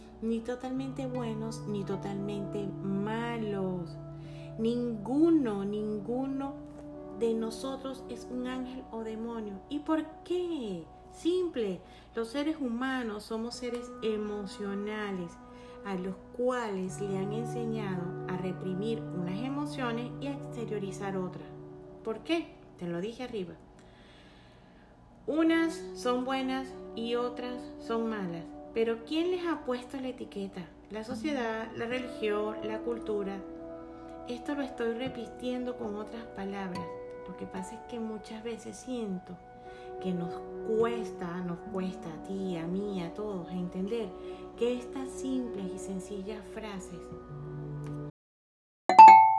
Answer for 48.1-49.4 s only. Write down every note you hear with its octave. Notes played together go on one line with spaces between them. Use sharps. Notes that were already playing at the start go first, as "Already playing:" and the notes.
F#5
A5
G5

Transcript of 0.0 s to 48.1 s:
ni totalmente buenos ni totalmente malos. Ninguno, ninguno de nosotros es un ángel o demonio. ¿Y por qué? Simple, los seres humanos somos seres emocionales a los cuales le han enseñado a reprimir unas emociones y a exteriorizar otras. ¿Por qué? Te lo dije arriba. Unas son buenas y otras son malas. Pero ¿quién les ha puesto la etiqueta? La sociedad, la religión, la cultura. Esto lo estoy repitiendo con otras palabras. Lo que pasa es que muchas veces siento que nos cuesta, nos cuesta a ti, a mí, a todos entender que estas simples y sencillas frases